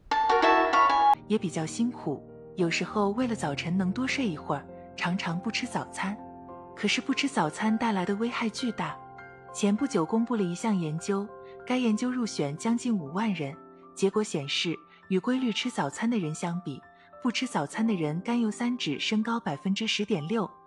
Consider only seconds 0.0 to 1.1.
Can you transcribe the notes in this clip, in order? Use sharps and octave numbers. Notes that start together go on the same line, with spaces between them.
A5
F#4 A#4
E4 F#4 E5 A5
C#5 F5 B5
G#5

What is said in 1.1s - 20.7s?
也比较辛苦。有时候为了早晨能多睡一会儿，常常不吃早餐。可是不吃早餐带来的危害巨大。前不久公布了一项研究，该研究入选将近五万人，结果显示。与规律吃早餐的人相比，不吃早餐的人甘油三酯升高百分之十点六，